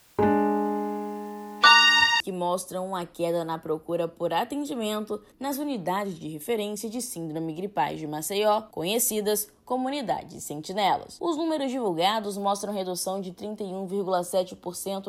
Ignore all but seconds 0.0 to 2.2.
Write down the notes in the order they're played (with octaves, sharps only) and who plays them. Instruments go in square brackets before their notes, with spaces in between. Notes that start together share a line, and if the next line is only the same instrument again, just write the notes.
[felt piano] G#3 D4
[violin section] A#5 [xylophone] D6 F#6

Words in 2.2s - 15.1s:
que mostram uma queda na procura por atendimento nas unidades de referência de síndrome gripais de Maceió, conhecidas como unidades sentinelas. Os números divulgados mostram redução de 31,7%